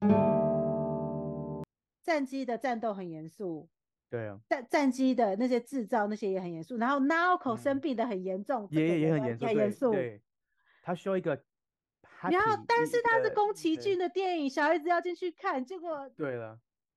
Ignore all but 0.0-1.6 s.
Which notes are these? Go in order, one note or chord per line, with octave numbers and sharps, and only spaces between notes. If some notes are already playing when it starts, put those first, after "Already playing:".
G#3
D#2 D3 G3 A3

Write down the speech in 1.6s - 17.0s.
战机的战斗很严肃。对啊，战战机的那些制造那些也很严肃，然后 Naoko 生病的很严重，也、嗯、也很严肃，严肃。对，他需要一个。然后，但是他是宫崎骏的电影，小孩子要进去看，结果对了，